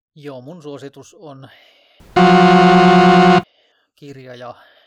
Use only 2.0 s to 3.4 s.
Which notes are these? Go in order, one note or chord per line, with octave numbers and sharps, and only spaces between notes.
F3 F#3